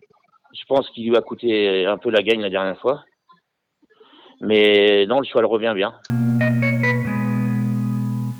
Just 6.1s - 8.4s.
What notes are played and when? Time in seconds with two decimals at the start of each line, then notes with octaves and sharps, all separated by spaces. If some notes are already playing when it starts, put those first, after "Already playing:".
Already playing: B2 A#3
6.41 D#5
6.62 C#5
6.83 B4
7.05 B2 G#3 B3